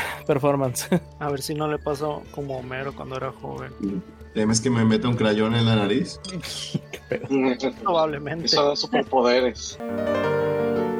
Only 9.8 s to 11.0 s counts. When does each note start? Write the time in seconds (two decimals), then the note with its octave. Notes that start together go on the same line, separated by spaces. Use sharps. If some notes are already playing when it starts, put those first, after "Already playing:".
Already playing: A#3 D5
9.89 G2
9.98 D#5
10.06 G2 D5
10.15 C5
10.24 D3 A#4
10.41 D3
10.59 A#3
10.76 F#3 A4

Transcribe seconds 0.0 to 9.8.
performance. A ver si no le pasó como Homero cuando era joven. ¿Temes que me meta un crayón en la nariz? Probablemente. Eso da superpoderes.